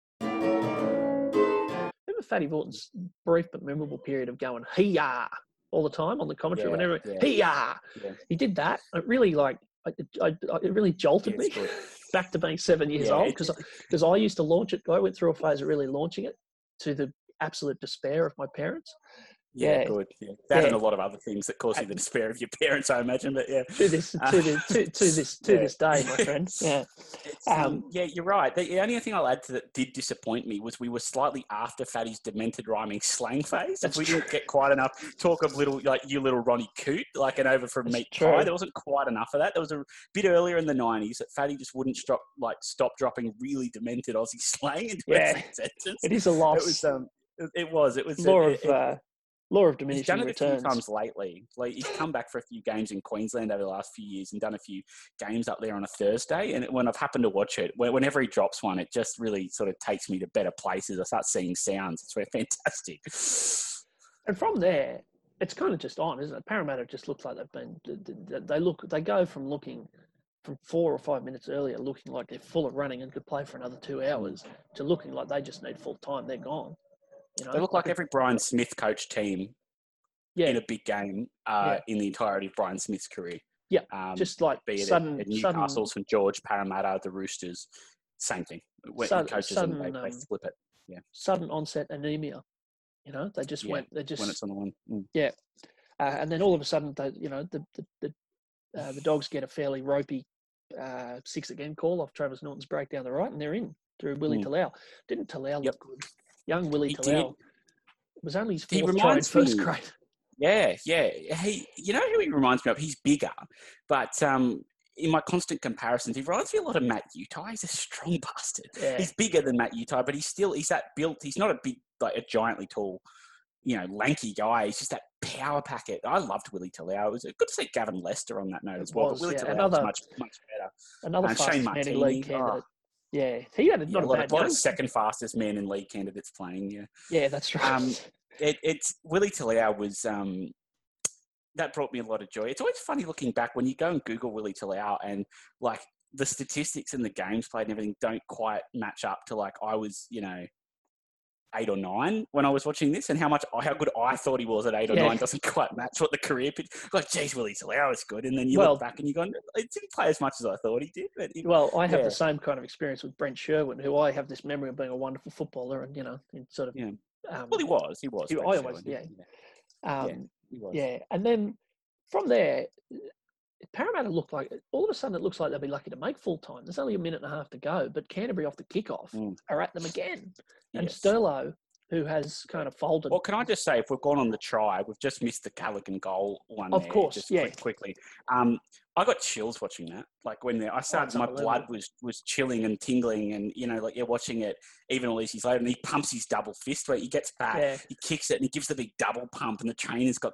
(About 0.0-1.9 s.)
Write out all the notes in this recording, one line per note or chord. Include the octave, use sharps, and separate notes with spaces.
A#3 B3 E4 G4
F#3 A4 A#4 C#5
D3 D#3 G3 D5
D2 G#2 E3 C#4
D#4 G#4 A4 B4 C5
D3 F3 B3 F4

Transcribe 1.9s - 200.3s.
Remember Fatty Vautin's brief but memorable period of going "He-ya" all the time on the commentary. Yeah, whenever yeah. "He-ya," Yeah. he did that. It really like. I, I, I- it really jolted me back to being seven years Yeah, old because because I used to launch it. I went through a phase of really launching it to the absolute despair of my parents. Yeah, Yeah. good. Yeah. That and a lot of other things that cause you the despair of your parents, I imagine. But yeah, to this to, this, to, to this to Yeah. this day, my friend. Yeah, um, Um, yeah, you're right. The only thing I'll add to that did disappoint me was we were slightly after Fatty's demented rhyming slang phase. That's we true. didn't get quite enough talk of little like you little Ronnie Coot, like an over from That's meat true. pie. There wasn't quite enough of that. There was a bit earlier in the '90s that Fatty just wouldn't stop like stop dropping really demented Aussie slang into Yeah. every sentence. it is a loss. It was um, it, was it was law it- of it- uh, law of He's done it a few times lately. Like he's come back for a few games in Queensland over the last few years and done a few games up there on a Thursday. And when I've happened to watch it, whenever he drops one, it just really sort of takes me to better places. I start seeing sounds. It's very fantastic. And from there, it's kind of just on, isn't it? Parramatta just looks like they've been. th- th- th- They look. They go from looking from four or five minutes earlier, looking like they're full of running and could play for another two hours, to looking like they just need full time. They're gone. You know, They look like every Brian Smith coach team yeah, in a big game uh, Yeah. in the entirety of Brian Smith's career. Yeah, um, just like be it sudden, at, at sudden, Newcastle, St George, Parramatta, the Roosters, same thing. When Sud- coaches and they, sudden, they um, flip it Yeah, sudden onset anemia. You know, they just Yeah, went. They just when it's on the one. Mm. uh, and then all of a sudden, they, you know, the the the, uh, the dogs get a fairly ropey uh, six again call off Travis Norton's break down the right, and they're in through Willie Mm. Talau. Didn't Talau Yep. look good? Young Willie He Talau. It was only his fourth try in reminds first me- grade. Yeah, yeah. He, you know who he reminds me of? He's bigger, but um, in my constant comparisons, he reminds me a lot of Matt Utai. He's a strong bastard. Yeah. He's bigger than Matt Utai, but he's still he's that built. He's not a big like a giantly tall, you know, lanky guy. He's just that power packet. I loved Willie Talau. It was good to see Gavin Lester on that note as well. was, but Willie yeah. Talau Another- was much much better. Another and fastest Shane Marteene, league oh. Yeah, he had a, Yeah, not a a lot, bad of, lot of second fastest men in league candidates playing. Yeah. Yeah, that's right. Um, it, it's Willie Talau was um, that brought me a lot of joy. It's always funny looking back when you go and Google Willie Talau and like the statistics and the games played and everything don't quite match up to like I was, you know, eight or nine when I was watching this, and how much how good I thought he was at eight or Yeah. nine doesn't quite match what the career pitch. Like, geez, Willie Talau is good, and then you Well- look back and you go, it didn't play as much as I thought he did. But it, well, I have yeah. the same kind of experience with Brent Sherwin, who I have this memory of being a wonderful footballer, and you know, in sort of. Yeah. Um, well, he was, he was. He- I always- Sherwin, um, yeah, he was. Yeah, and then from there, Parramatta looked like all of a sudden it looks like they'll be lucky to make full time. There's only a minute and a half to go, but Canterbury off the kickoff Mm. are at them again, and Yes. Sterlo, who has kind of folded. Well, can I just say, if we've gone on the try, we've just missed the Halligan goal one. Of there, course, just yeah. quick- quickly. Um, I got chills watching that. Like when I started, it's my blood was was chilling and tingling, and you know, like you're watching it even all these years later, and he pumps his double fist where he gets back, yeah, he kicks it, and he gives the big double pump, and the trainer's got